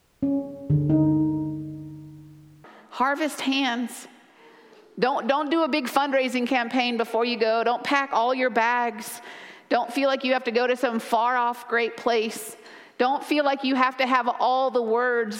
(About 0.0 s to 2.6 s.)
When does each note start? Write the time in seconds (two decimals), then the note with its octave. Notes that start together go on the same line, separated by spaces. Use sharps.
0.23 C#4
0.70 D3
0.90 D#4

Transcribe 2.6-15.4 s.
harvest hands. Don't, don't do a big fundraising campaign before you go. Don't pack all your bags. Don't feel like you have to go to some far off great place. Don't feel like you have to have all the words.